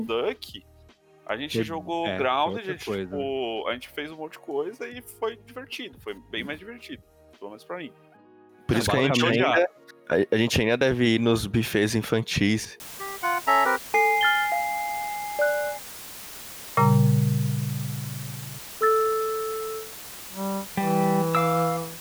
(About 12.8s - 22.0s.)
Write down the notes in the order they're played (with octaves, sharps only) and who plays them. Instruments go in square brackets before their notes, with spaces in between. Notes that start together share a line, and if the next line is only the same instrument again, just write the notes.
[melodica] G4
F4 F#5
C#4 A4 E5 A#5
C4 G4 A#4 B4
[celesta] A4 [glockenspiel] G#5 C7
[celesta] F6 A6 G7
F5
D5 F#6
[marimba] A#2 C#3 G3 A#5
[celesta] A4 E6 A6
[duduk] G3
[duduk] E3 [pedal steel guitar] G3
[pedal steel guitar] F5 D6 E6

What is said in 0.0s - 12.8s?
Duck, a gente Foi- jogou é, ground, a gente, coisa. tipo, a gente fez um monte de coisa e foi divertido. Foi bem mais divertido. Pelo menos pra mim. Por isso que a gente, ainda, a, a gente ainda deve ir nos buffets infantis.